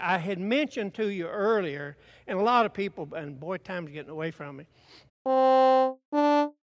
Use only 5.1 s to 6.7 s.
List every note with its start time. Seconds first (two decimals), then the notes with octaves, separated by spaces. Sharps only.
5.27 C4
6.13 D4